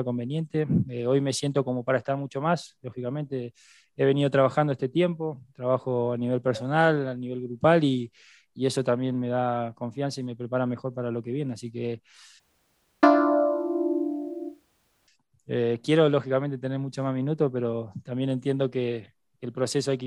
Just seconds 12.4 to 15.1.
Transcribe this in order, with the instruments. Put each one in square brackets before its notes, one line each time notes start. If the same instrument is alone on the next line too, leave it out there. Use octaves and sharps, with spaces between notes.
[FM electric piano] D4 E4 F4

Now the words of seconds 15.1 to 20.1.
eh, quiero, lógicamente, tener mucho más minutos, pero también entiendo que el proceso hay que